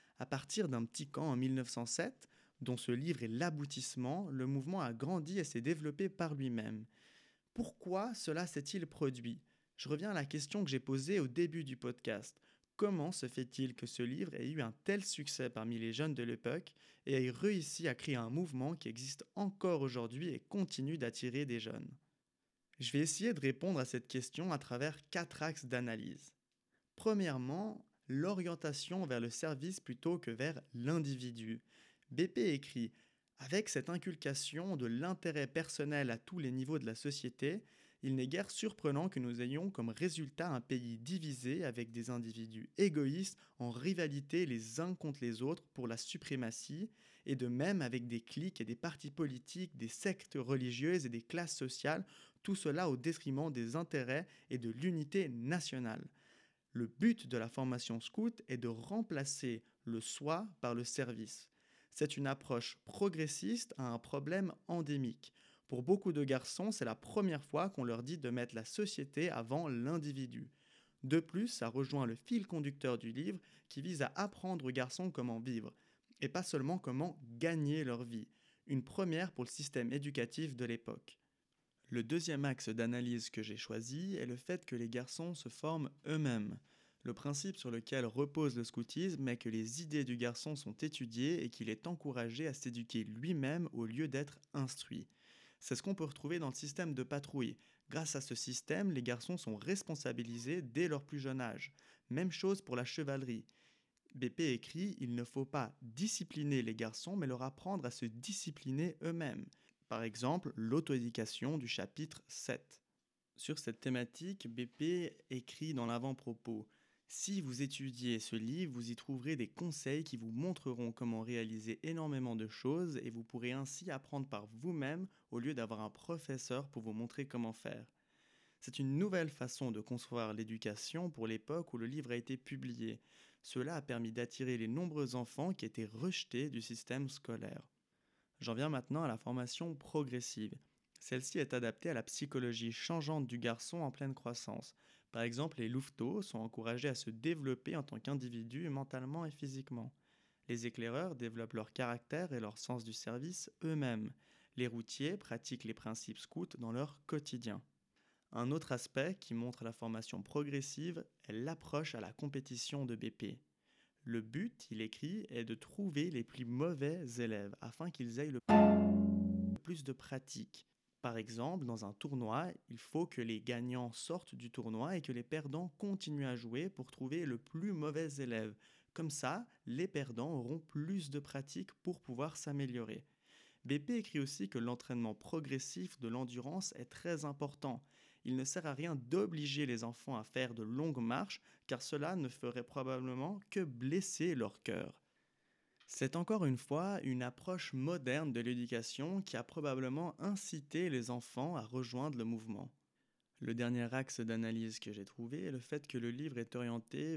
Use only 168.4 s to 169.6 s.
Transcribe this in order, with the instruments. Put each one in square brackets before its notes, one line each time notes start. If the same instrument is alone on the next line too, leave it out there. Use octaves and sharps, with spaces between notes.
[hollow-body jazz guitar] F#2 G#3 F4 F5 A5